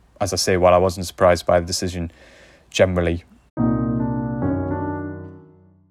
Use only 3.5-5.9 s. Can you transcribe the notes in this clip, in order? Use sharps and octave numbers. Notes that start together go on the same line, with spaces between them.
C2 A#2 D#4
D4
F#2 D#3 C#4
D4